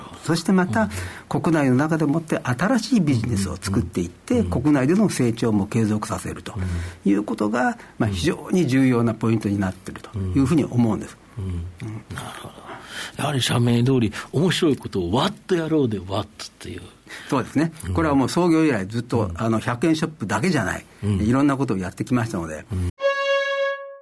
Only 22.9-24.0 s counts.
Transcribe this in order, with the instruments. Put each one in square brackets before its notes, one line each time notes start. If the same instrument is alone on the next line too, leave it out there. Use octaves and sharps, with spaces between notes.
[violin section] C#5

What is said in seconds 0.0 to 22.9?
そしてまた、国内の中でもって新しいビジネスを作っていって、国内での成長も継続させるということが、まあ、非常に重要なポイントになっているというふうに思うんです。なるほど。やはり社名通り、面白いことをわっとやろうでわっとっていう。そうですね、これはもう創業以来、ずっと、あの100円ショップだけじゃない、いろんなことをやってきましたので、